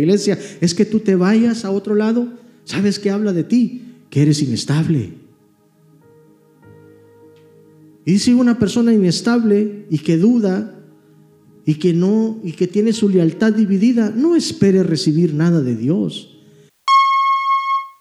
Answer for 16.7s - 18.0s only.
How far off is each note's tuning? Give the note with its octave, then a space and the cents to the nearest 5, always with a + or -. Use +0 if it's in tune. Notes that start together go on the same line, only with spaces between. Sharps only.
C#6 -35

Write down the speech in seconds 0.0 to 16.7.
iglesia es que tú te vayas a otro lado? ¿Sabes qué habla de ti? Que eres inestable. Y si una persona inestable y que duda y que no y que tiene su lealtad dividida, no espere recibir nada de Dios.